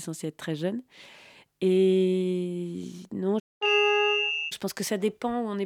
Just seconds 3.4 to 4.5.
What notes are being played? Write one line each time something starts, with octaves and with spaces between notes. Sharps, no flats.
G#4 E7 F7